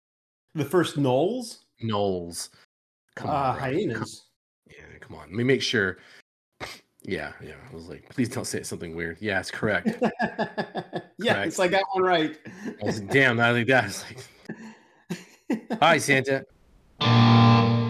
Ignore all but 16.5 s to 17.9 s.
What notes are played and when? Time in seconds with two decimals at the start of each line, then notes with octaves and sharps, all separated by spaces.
17.01 G2 A#2 D3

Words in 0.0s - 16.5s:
The first Knowles? Gnolls. Come Uh, on, bro. hyenas. Yeah, come on. Let me make sure. Yeah, yeah. I was like, please don't say something weird. Yeah, it's correct. Yeah, it's like that one right. I was like, damn, I like that. It's like, all right, Santa.